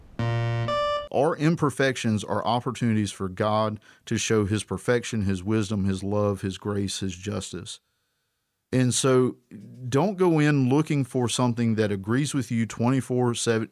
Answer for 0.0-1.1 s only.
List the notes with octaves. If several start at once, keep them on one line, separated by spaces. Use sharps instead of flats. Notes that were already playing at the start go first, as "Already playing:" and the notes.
A#2
D5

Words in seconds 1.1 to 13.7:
Our imperfections are opportunities for God to show his perfection, his wisdom, his love, his grace, his justice. And so don't go in looking for something that agrees with you 24 7.